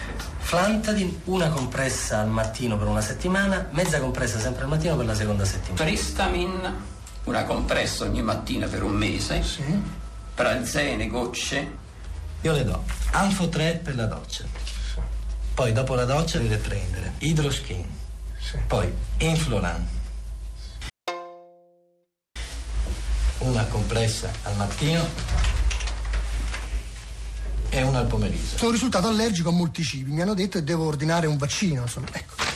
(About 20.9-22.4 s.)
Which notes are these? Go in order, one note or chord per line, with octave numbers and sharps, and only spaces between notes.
F3 F4 C5